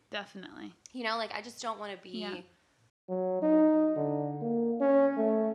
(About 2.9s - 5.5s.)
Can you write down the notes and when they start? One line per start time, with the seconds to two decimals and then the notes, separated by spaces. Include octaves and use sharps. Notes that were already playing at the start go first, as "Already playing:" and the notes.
3.09 F#3
3.42 D#4
3.97 D3
4.42 A#3
4.81 C#4
5.17 A3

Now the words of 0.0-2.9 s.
Definitely. You know, like I just don't want to be. Yeah.